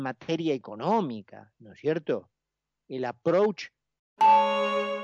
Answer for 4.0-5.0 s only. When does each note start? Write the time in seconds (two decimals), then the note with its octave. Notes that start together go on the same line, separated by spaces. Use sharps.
4.21 G#3 C#5 A5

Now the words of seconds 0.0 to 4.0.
materia económica? ¿No es cierto? El approach